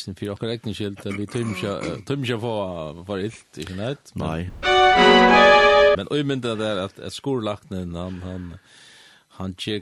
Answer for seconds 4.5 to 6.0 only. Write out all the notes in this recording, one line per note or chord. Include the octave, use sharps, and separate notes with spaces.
F#4 D5 F#5
F#3 A#3 B3 G#4 F#5 B5
G#4 D5 D#5 G#5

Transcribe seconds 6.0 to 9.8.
men jeg mynda det er at, at skolaknen, han, han, han tjer